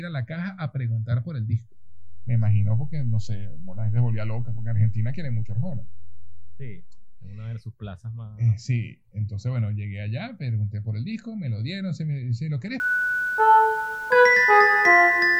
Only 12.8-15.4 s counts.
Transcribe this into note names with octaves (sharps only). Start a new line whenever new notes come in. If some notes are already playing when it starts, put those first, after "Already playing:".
Already playing: F#6
A4
B4 G#6
B6
A6
G#4
A6
F4 B6
A6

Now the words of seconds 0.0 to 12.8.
ir a la caja a preguntar por el disco. Me imagino porque, no sé, la gente se volvía loca, porque Argentina quiere mucho Arjona. Sí, una de sus plazas más. Eh, sí, entonces bueno, llegué allá, pregunté por el disco, me lo dieron, se me dice, ¿lo querés